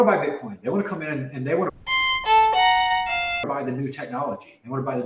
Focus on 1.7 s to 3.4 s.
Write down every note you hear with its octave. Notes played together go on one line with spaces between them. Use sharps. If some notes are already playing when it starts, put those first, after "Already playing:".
C6
A4
F#5 A#5
F5 E7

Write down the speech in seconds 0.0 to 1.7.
buy Bitcoin. They want to come in and, and they want